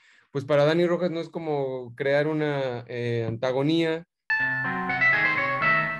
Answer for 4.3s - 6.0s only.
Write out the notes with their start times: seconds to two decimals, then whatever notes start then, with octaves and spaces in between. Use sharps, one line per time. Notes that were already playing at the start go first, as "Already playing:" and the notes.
Already playing: A5
4.40 C3
4.64 F#3 C4
4.89 C3 F#5
5.01 E5
5.13 D#3 A3 D#4 G#4
5.25 C5
5.37 C3 C#5
5.61 D#3 A3 D#4 E5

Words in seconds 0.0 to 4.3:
pues para Dani Rojas no es como crear una eh, antagonía,